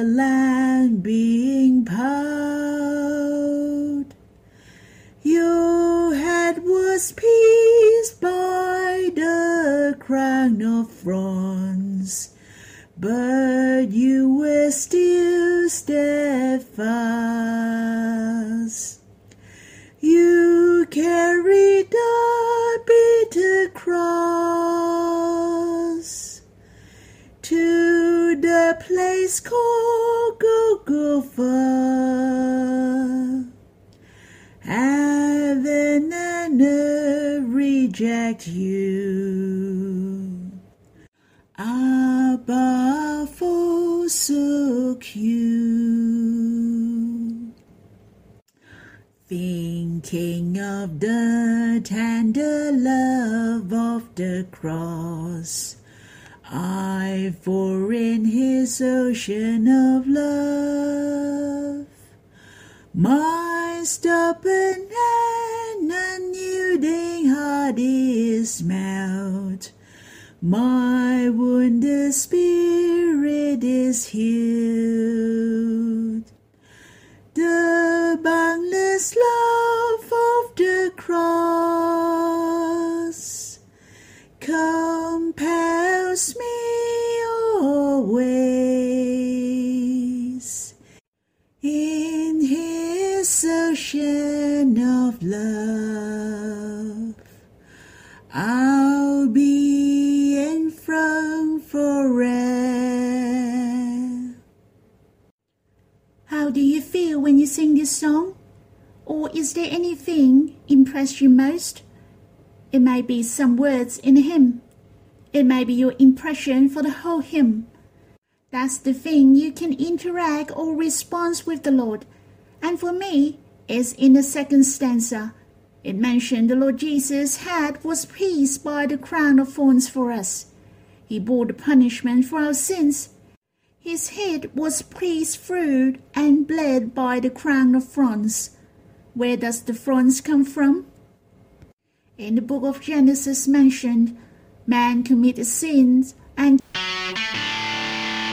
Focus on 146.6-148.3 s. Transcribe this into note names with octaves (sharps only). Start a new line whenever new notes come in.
F#3
A3
A2 D4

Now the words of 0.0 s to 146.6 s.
lamb being powed. Your head was pierced by the crown of thorns, but you were still steadfast. Place called Golgotha. Heaven and earth reject you. Abba forsook you. Thinking of the tender love of the cross, I for in his ocean of love, my stubborn and unyielding heart is melt. My wounded spirit is healed. The boundless love of the cross ocean of love. I'll be enthroned forever. How do you feel when you sing this song? Or is there anything impressed you most? It may be some words in the hymn. It may be your impression for the whole hymn. That's the thing you can interact or respond with the Lord. And for me, it's in the second stanza. It mentioned the Lord Jesus' head was pierced by the crown of thorns for us. He bore the punishment for our sins. His head was pierced through and bled by the crown of thorns. Where does the thorns come from? In the book of Genesis mentioned, man committed sins and